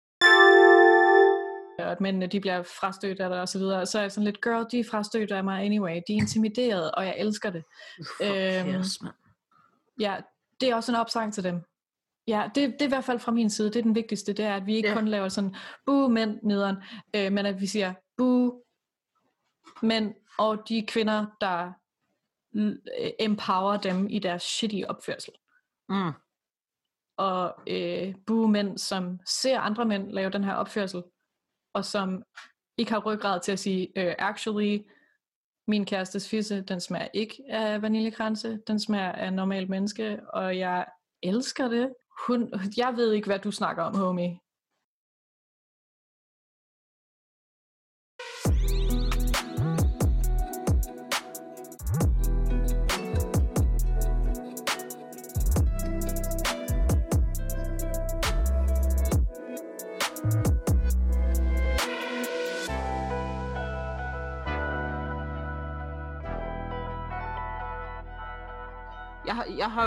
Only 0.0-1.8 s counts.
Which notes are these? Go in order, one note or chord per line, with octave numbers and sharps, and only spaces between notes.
F4 G4 A4 A6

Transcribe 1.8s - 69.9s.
ja. og at mændene de bliver frastødt af dig, og så videre. Så er jeg sådan lidt, girl, de er frastødt af mig anyway. De er intimideret, og jeg elsker det. Fuck Øhm, yes. Ja, det er også en opsang til dem. Ja, det, det er i hvert fald fra min side, det er den vigtigste, det er, at vi ikke Ja. ja. kun laver sådan, buh, mænd nederen, øh, men at vi siger, buh, mænd og de kvinder, der empower dem i deres shitty opførsel. Mm. Og øh, buh, mænd, som ser andre mænd lave den her opførsel, og som ikke har ryggrad til at sige, øh, actually, min kærestes fisse, den smager ikke af vaniljekranse, den smager af normalt menneske, og jeg elsker det. Hun, jeg ved ikke, hvad du snakker om, homie. Har-